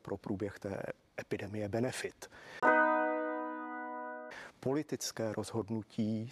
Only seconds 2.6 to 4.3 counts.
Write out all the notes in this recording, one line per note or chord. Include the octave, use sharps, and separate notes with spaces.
B3 D#4 B4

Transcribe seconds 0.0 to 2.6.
pro průběh té epidemie benefit.